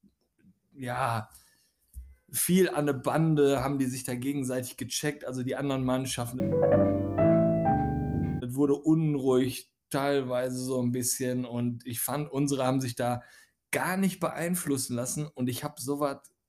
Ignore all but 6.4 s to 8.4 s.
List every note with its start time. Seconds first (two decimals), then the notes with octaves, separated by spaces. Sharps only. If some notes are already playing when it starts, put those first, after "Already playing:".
Already playing: G1 G2 E3 C#5
6.52 B4
6.62 C#5
6.71 A1 G2 E3 D5
7.18 A1 A2 E3 E5
7.64 E1 D2 D3 G5
8.11 G1 F#2 E3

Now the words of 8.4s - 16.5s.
Es wurde unruhig, teilweise so ein bisschen. Und ich fand, unsere haben sich da gar nicht beeinflussen lassen. Und ich habe sowas